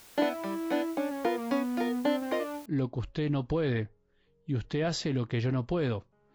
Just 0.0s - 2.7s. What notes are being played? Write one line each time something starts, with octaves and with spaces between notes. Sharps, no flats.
B3 D4 E4
G3
B3 D4
C#4 D4
C#4
B3 F4 A#4
A#3
B3 C#4
F4 A#4
C4 D4
C4
F4 A#4 D#5
D4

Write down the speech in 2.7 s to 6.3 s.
lo que usted no puede, y usted hace lo que yo no puedo.